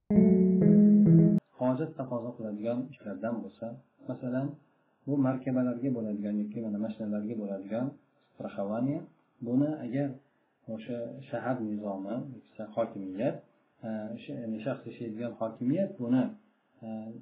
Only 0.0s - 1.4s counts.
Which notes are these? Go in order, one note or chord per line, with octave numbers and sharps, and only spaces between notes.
G#3
F#3 A3
E3 G#3
E3 G#3
G#3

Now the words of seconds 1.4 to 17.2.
hojat taqozo qiladigan ishlardan bo'lsa masalan bu markabalarga bo'ladigan yoki mana mashinalarga bo'ladigan страхование buni agar o'sha shahar nizomi hokimiyat e, ya'ni shaxs yashaydigan hokimiyat buni e,